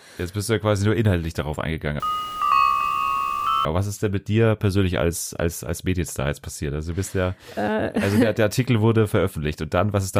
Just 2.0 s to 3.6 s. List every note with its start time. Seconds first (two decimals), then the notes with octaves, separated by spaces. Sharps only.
2.02 D#6
2.42 D6
2.52 C#6
2.62 D6
2.71 C#6
2.81 D6
3.47 E6